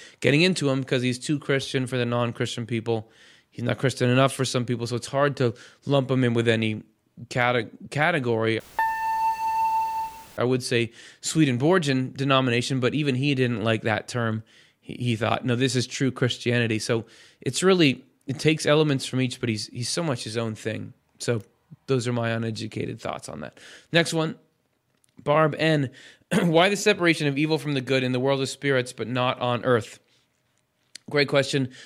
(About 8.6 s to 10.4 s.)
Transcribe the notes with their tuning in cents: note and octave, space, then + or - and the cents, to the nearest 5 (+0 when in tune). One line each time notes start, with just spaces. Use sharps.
A5 +25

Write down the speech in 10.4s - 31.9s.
I would say Swedenborgian denomination, but even he didn't like that term. He, he thought, no, this is true Christianity. So it's really it takes elements from each, but he's he's so much his own thing. So those are my uneducated thoughts on that. Next one, Barb N. Why the separation of evil from the good in the world of spirits, but not on earth? Great question.